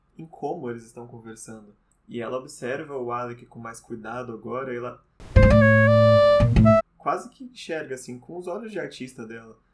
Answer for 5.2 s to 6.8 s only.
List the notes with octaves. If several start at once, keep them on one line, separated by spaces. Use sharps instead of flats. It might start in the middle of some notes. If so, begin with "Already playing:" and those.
A2 C5
G#2
A2 D5
C#5
D5
A#2
A2
E5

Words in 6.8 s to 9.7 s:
quase que enxerga assim com os olhos de artista dela